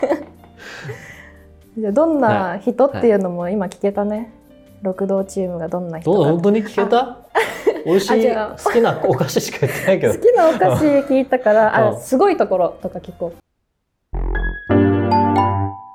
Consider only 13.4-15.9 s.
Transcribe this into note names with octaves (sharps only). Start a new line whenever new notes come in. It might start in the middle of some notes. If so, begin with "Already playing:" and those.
F1
G#6
G2 A#2 G3 D4
A5
G5 B5